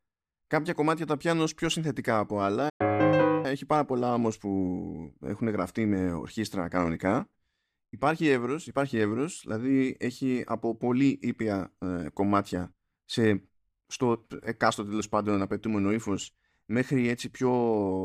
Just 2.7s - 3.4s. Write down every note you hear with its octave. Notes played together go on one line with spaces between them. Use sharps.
G#2 C#5
D#3 C5
C5
D#3 B4